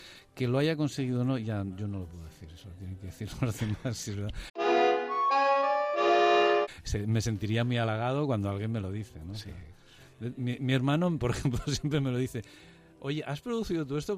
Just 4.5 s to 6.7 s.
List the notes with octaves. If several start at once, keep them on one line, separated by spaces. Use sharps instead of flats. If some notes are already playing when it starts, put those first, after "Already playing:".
B3 F4 G#4
C#6
C#5 G#5
D5
F4 G#4 D5